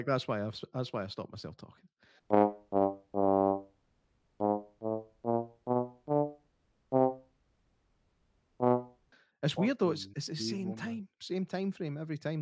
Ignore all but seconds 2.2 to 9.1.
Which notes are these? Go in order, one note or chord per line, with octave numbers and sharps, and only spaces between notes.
G#2
G2
G2
G#2
A2
A#2
B2
D3
C3
B2